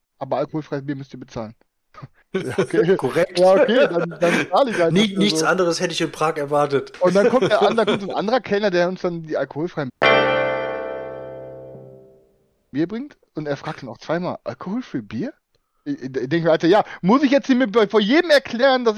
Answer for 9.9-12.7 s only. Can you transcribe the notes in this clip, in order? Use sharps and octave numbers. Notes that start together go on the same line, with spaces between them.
C2 A3 D4 G5